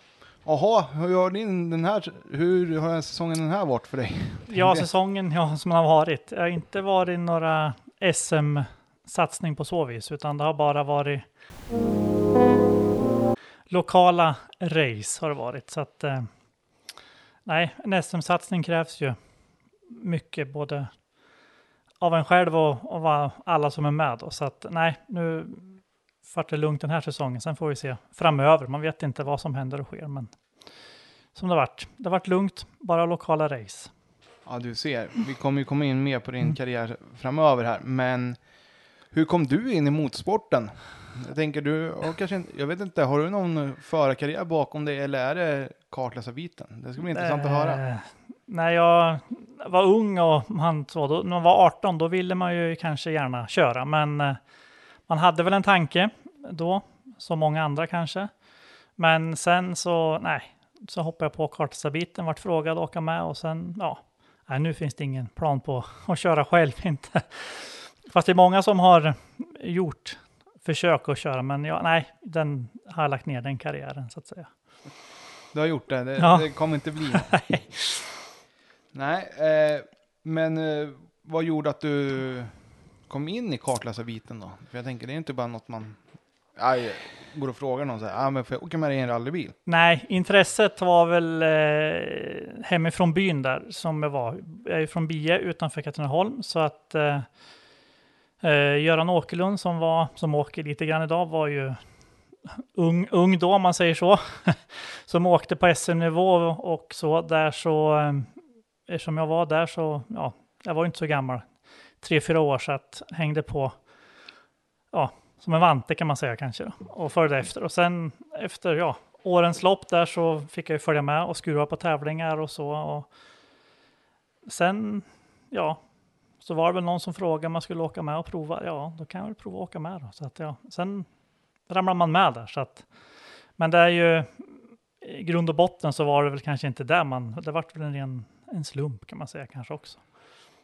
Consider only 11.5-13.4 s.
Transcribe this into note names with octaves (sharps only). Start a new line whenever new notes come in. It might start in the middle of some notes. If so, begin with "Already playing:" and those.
G#2 F3 G#3 A#3
B3
A#2 G3 C4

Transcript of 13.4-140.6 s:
lokala race har det varit. Så att, eh, nej, en SM-satsning krävs ju mycket, både av en själv och av alla som är med. Då. Så att nej, nu vart det lugnt den här säsongen. Sen får vi se framöver. Man vet inte vad som händer och sker, men som det har varit. Det har varit lugnt, bara lokala race. Ja, du ser, vi kommer ju komma in mer på din karriär framöver här, men hur kom du in i motorsporten? Jag tänker du kanske inte, jag vet inte, har du någon förarkarriär bakom dig eller är det kartläsarbiten? Det ska bli intressant att höra. Eh, När jag var ung och man, så, då, när man var 18, då ville man ju kanske gärna köra. Men eh, man hade väl en tanke då, som många andra kanske. Men sen så, nej, så hoppade jag på kartläsarbiten, vart frågad att åka med och sen, ja, nej, nu finns det ingen plan på att köra själv inte. Fast det är många som har gjort försök att köra, men ja, nej, den har jag lagt ner den karriären så att säga. Du har gjort det, det, Ja. det kommer inte bli. Nej, eh, men eh, vad gjorde att du kom in i kartläsarbiten då? För jag tänker, det är inte bara något man aj, går och frågar någon så här, ah, men får jag åka med dig i en rallybil? Nej, intresset var väl eh, hemifrån byn där som jag var. Jag är från Bie utanför Katrineholm så att eh, eh, Göran Åkerlund som var, som åker lite grann idag var ju ung, ung då om man säger så. som åkte på SM-nivå och så där så, eh, eftersom jag var där så, ja, jag var ju inte så gammal. Tre, fyra år så att hängde på, ja, som en vante kan man säga kanske. Då, och följde efter. Och sen efter, ja, årens lopp där så fick jag ju följa med och skruva på tävlingar och så. Och sen, ja, så var det väl någon som frågade om man skulle åka med och prova. Ja, då kan jag väl prova att åka med då. Så att, ja, sen ramlar man med där. Så att, men det är ju, i grund och botten så var det väl kanske inte där man, det vart väl en ren en slump kan man säga kanske också.